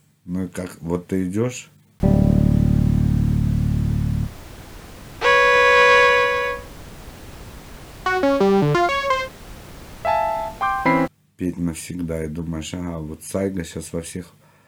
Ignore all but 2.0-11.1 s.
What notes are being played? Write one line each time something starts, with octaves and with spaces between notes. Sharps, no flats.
D1 G3
B4 C#5
F#4
C#4
G3
D3
F4
C#5
C5
E5 F5 G#5 A5
G5 C6 D6 G6
E3 C4 C#4 B5 B6 C7